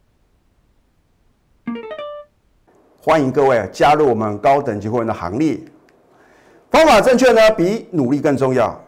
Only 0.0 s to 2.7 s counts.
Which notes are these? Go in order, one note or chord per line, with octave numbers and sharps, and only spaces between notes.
A#3
A#4
A4
D#5
D5